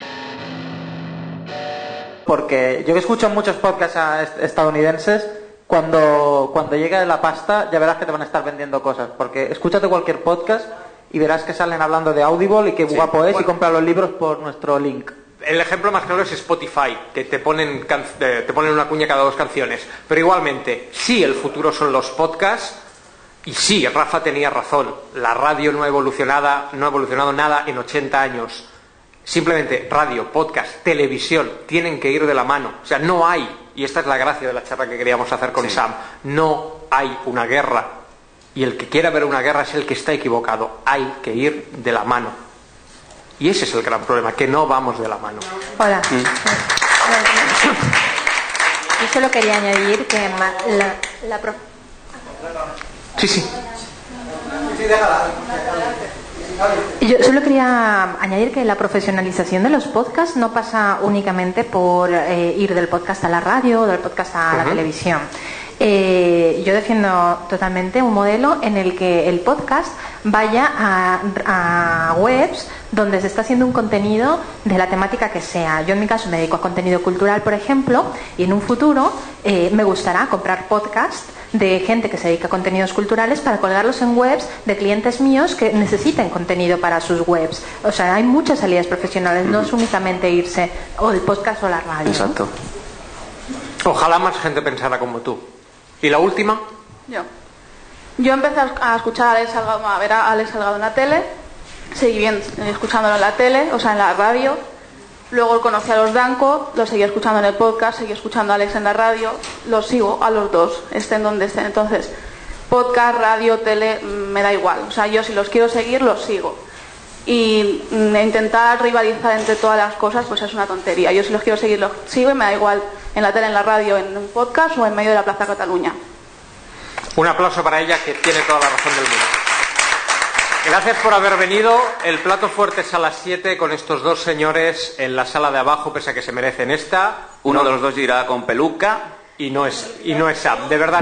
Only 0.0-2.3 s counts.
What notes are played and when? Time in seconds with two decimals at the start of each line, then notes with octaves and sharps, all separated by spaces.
0.02 C4 G#4 A4 C#5 G#5 A#5
0.38 A#2 E3 C4 G4
1.48 F#4 G#4 A#4 C#5 D5 F#5